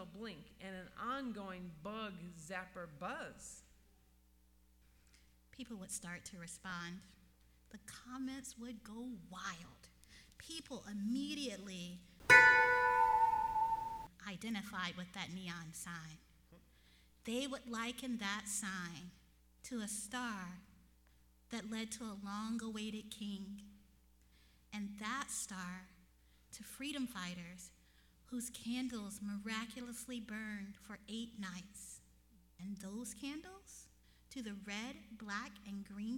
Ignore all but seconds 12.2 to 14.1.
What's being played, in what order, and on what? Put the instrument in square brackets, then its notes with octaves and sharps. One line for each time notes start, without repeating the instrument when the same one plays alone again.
[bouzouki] B4 [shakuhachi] A5 [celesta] F#6 A6 C#7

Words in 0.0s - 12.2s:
blink, and an ongoing bug zapper buzz. People would start to respond. The comments would go wild. People immediately